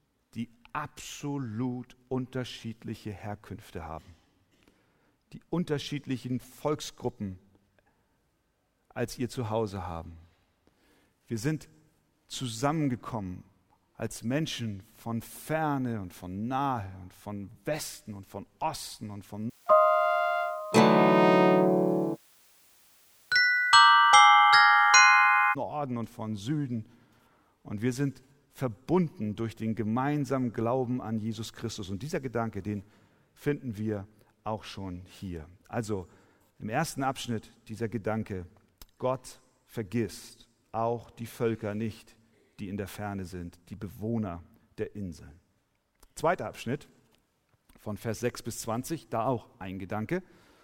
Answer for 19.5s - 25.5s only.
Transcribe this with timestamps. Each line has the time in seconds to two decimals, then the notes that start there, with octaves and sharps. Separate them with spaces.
19.69 D#5 F5 C6 D#6
20.74 D3 E3 F#3 A3 D#4
23.32 F#6 B6
23.73 A#5 D6 E6 G6 F#7
24.13 G#5 D6 E6 C7 G7
24.53 F6 G#6 A#6
24.94 C6 F#6 C7 D#7